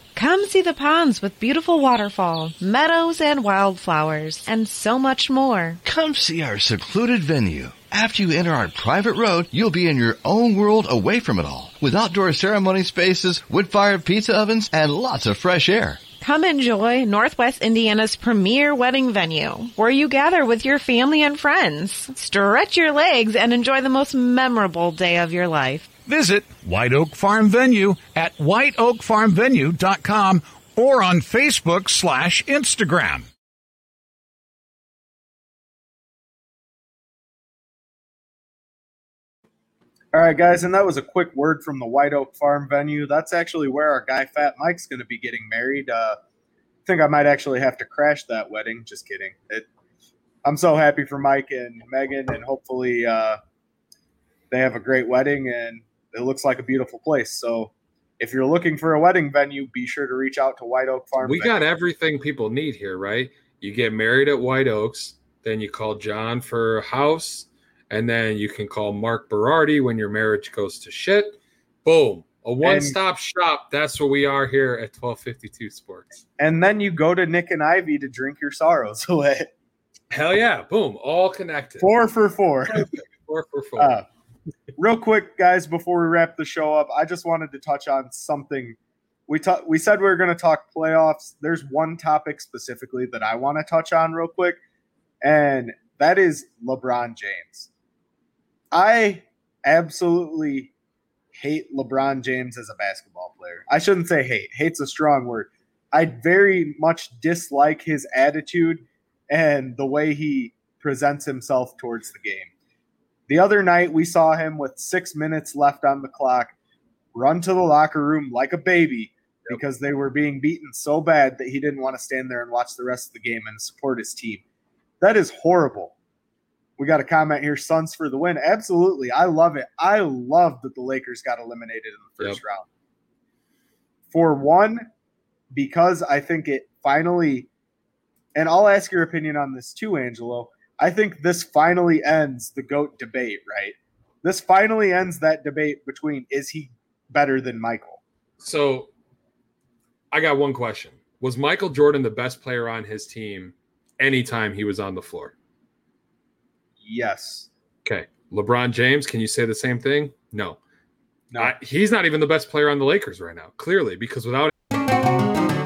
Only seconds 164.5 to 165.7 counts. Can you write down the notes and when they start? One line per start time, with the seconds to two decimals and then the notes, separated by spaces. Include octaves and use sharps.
164.71 C#4 D4
164.88 C4 F#4
165.03 C3 F#4
165.19 G#3
165.35 F3 G3 D#4
165.49 D3 F#3